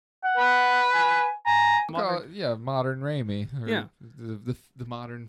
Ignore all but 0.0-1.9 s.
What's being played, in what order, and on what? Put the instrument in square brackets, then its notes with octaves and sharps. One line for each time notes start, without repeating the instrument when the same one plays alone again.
[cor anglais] F#5
[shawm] B4
[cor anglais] G#5
[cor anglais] G#5 [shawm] A#5